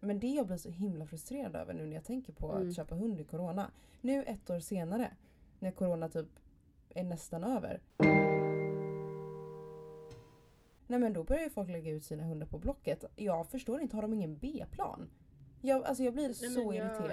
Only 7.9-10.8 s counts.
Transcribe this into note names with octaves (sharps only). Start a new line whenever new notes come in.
D#3 G3 C7